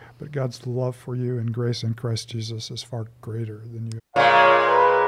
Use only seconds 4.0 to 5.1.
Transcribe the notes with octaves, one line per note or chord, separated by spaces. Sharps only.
A#2 G#3 C#5 F5
B4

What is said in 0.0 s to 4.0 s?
but God's love for you and grace in Christ Jesus is far greater than you